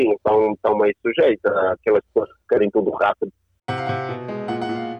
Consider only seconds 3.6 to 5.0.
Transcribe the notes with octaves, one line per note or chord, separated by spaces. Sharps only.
C3 F#5
F5
C3 F#5
B2
G#3
A#2 F#5
F#5
A#2
F5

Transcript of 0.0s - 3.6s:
sim. Estão, estão mais sujeitas. Aquelas pessoas que querem tudo rápido